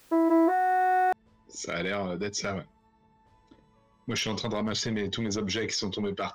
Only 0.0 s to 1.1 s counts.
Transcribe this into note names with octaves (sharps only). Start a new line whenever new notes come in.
E4
E4
F#4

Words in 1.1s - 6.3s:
Ça a l'air euh, d'être ça, ouais. Moi, je suis en train de ramasser mes, tous mes objets qui sont tombés par